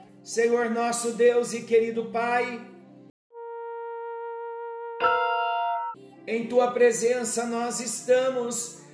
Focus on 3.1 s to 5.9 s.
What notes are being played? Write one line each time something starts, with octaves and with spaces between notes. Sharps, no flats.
A#4
B4 F5 A#5 E6 F6